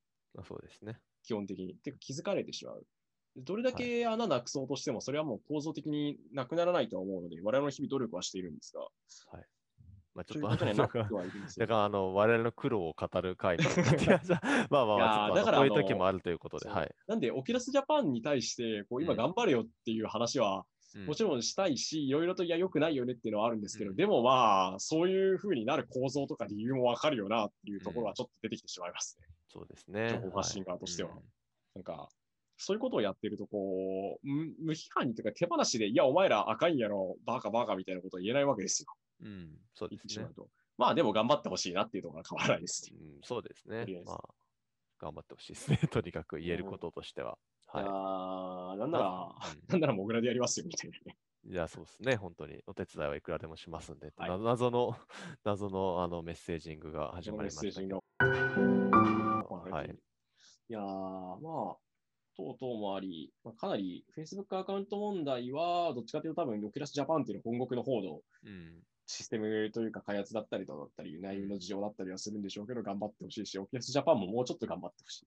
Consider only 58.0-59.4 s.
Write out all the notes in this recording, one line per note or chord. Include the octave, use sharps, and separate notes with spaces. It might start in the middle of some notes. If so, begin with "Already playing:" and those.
C3 F#6
G3 B3
A2 D6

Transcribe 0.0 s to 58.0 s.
まあ、そうですね。基本的に。てか気づかれてしまう。どれだけ穴なくそうとしても、それはもう構造的になくならないとは思うので、我々の日々努力はしているんですが、はい、まあ、ちょっと、だからあの我々の苦労を語る回まあまあまあ、だからこういう時もあるということで、はい。なんで、オキラスジャパンに対して、こう今頑張れよっていう話は、もちろんしたいし、いろいろといや、良くないよねっていうのはあるんですけど、うん、でもまあ、そういうふうになる構造とか理由もわかるよなっていうところはちょっと出てきてしまいますね。うん、そうですね。情報発信側としては。はい、なんか、そういうことをやってると、こう、無批判にというか手放しで、いや、お前ら赤いんやろ、バカバカみたいなことを言えないわけですよ。うん、そうですね。まあでも頑張ってほしいなっていうところは変わらないです、うん、そうですね。まあ、頑張ってほしいですね。とにかく言えることとしては。うん、はい。なんなら、うん、なんならモグラでやりますよみたいなね。いや、そうですね。本当に。お手伝いはいくらでもしますんで。はい、謎の、謎のあのメッセージングが始まりましたけど。